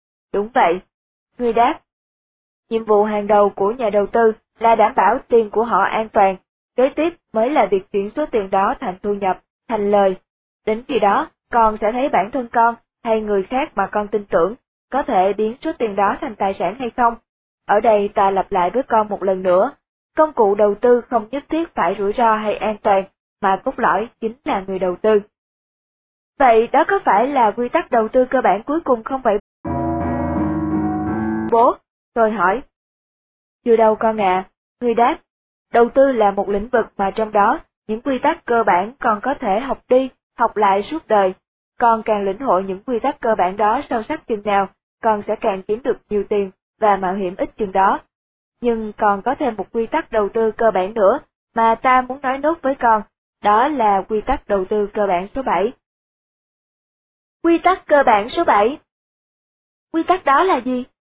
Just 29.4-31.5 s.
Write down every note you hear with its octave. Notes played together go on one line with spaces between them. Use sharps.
E2 C#3 E3 E4
E2 C#3 E3 E4
D#4
G#2 D#3 E4
G#2 D#3 F#4
A2 E3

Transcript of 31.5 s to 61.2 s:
bố? Tôi hỏi. Chưa đâu con ạ, à. người đáp. Đầu tư là một lĩnh vực mà trong đó, những quy tắc cơ bản còn có thể học đi, học lại suốt đời. Con càng lĩnh hội những quy tắc cơ bản đó sâu sắc chừng nào, con sẽ càng kiếm được nhiều tiền và mạo hiểm ít chừng đó. Nhưng còn có thêm một quy tắc đầu tư cơ bản nữa mà ta muốn nói nốt với con, đó là quy tắc đầu tư cơ bản số 7. Quy tắc cơ bản số 7 Quy tắc đó là gì?